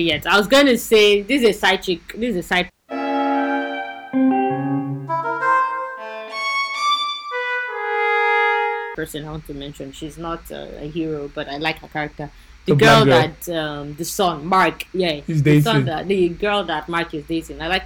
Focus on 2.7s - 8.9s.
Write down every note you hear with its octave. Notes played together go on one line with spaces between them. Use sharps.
A#2 C#4 E5
G5
C4
G4
C#3
E4
A#4
C5
A3
C#6
D6
B4
G#4 A#4